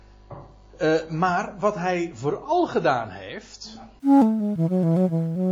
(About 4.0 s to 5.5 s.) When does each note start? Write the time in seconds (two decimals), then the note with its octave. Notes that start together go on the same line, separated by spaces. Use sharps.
4.04 C#4
4.22 A3
4.40 G#3
4.57 E3
4.69 F#3
4.83 E3
4.96 F#3
5.10 E3
5.36 F#3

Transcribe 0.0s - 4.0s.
Uh, maar wat hij vooral gedaan heeft,